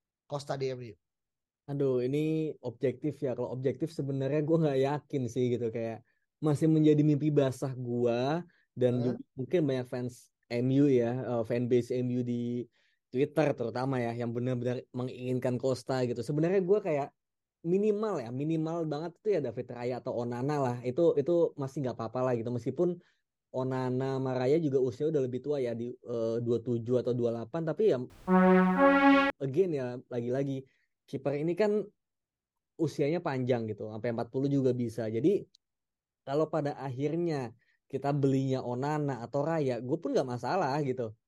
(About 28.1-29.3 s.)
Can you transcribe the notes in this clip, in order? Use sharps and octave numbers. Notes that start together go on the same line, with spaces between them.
F#3
C#4